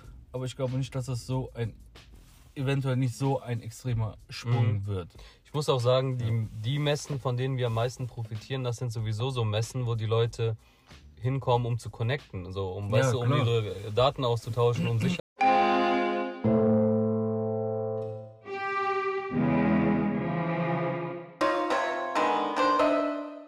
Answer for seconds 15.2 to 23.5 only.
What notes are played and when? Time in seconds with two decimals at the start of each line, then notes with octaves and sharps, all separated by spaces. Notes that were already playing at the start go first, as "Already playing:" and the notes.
15.41 G#3 C4 F4 G5
16.44 A2 C5
18.47 G4
19.32 E2 C#3 G#3
20.15 C#3 E3 F3
21.41 D#4 F4 C#5 F5
21.70 C3 F4 C#5
22.15 D3 D#3 G#3 B3
22.56 D#3 D4 C5
22.79 D4 D#5 E5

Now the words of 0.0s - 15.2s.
Aber ich glaube nicht, dass es so ein, eventuell nicht so ein extremer Sprung Mhm. wird. Ich muss auch sagen, die, die Messen, von denen wir am meisten profitieren, das sind sowieso so Messen, wo die Leute hinkommen, um zu connecten, so um, Ja, weißt du, um ihre Daten auszutauschen, um sich